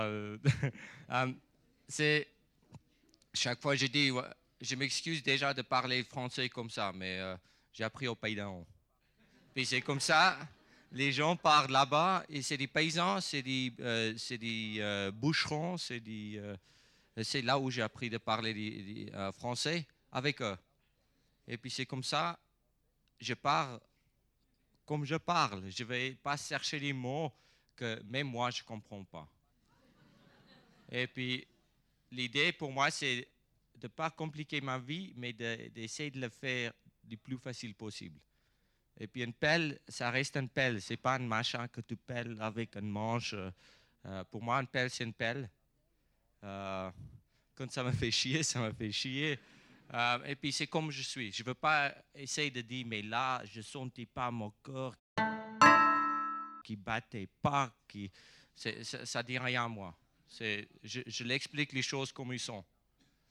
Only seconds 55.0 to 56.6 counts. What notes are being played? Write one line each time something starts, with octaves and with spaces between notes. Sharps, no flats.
A3
D4 E4 C6 E6 G#6 A#6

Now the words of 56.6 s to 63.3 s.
qui battait pas, qui... ça ne dit rien à moi. Je, je l'explique les choses comme ils sont.